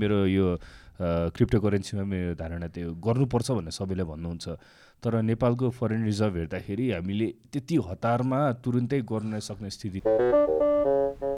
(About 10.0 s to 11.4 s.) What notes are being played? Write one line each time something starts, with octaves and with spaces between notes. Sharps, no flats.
A2
B2
D4
D#2
D4
C#3
C#3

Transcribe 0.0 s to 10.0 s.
मेरो यो क्रिप्टो करेन्सीमा मेरो धारणा त्यो गर्नुपर्छ भन्ने सबैले भन्नुहुन्छ। तर नेपालको फरेन रिजर्भ हेर्दाखेरि हामीले त्यति हतारमा तुरुन्तै गर्न सक्ने स्थिति